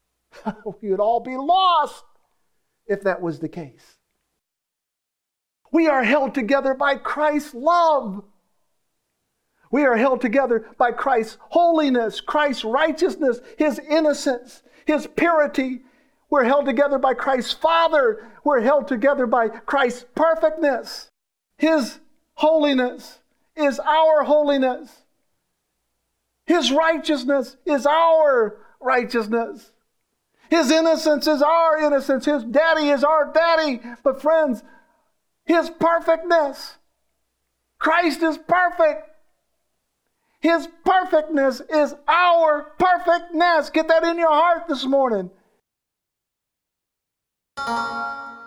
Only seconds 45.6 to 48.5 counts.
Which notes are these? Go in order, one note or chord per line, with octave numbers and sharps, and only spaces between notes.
C#4
A#3
C#4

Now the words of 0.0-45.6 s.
we would all be lost if that was the case. We are held together by Christ's love. We are held together by Christ's holiness, Christ's righteousness, His innocence, His purity. We're held together by Christ's Father. We're held together by Christ's perfectness. His holiness is our holiness. His righteousness is our righteousness. His innocence is our innocence. His daddy is our daddy. But, friends, His perfectness, Christ is perfect. His perfectness is our perfectness. Get that in your heart this morning.